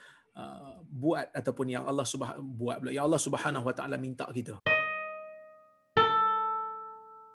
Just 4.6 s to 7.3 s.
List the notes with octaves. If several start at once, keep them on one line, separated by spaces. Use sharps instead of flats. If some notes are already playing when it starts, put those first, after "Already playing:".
D#5
A4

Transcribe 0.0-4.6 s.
uh, buat ataupun yang Allah Subhanahu buat pula yang Allah Subhanahu Wa Taala minta kita